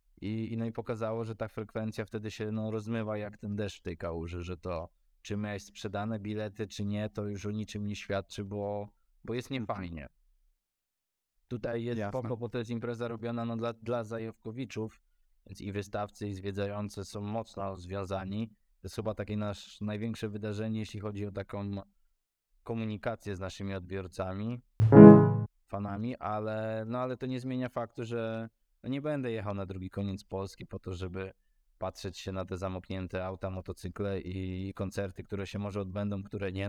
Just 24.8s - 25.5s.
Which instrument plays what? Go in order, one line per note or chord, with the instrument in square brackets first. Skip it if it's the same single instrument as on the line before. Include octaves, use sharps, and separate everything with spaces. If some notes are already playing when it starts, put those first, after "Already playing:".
Already playing: [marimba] A2
[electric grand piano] C#3 E3 G#3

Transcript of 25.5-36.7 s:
fanami, ale, no, ale to nie zmienia faktu, że no, nie będę jechał na drugi koniec Polski po to, żeby patrzeć się na te zamknięte auta, motocykle i koncerty, które się może odbędą, które nie,